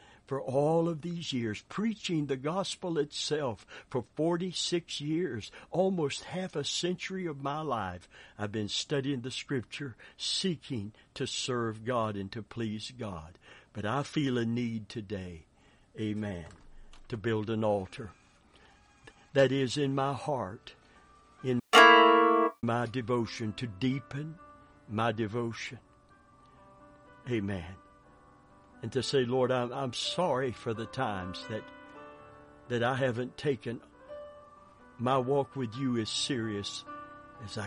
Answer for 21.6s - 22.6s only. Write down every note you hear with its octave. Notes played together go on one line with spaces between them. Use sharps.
A3 A#3 D4 E4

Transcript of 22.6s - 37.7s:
my devotion, to deepen my devotion. Amen. And to say, Lord, I'm, I'm sorry for the times that, that I haven't taken my walk with you as serious as I